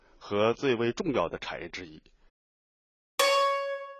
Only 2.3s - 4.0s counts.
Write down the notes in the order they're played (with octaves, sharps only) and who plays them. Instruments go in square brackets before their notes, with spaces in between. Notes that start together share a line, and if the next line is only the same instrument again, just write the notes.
[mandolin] C#5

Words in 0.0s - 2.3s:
和最为重要的产业之一。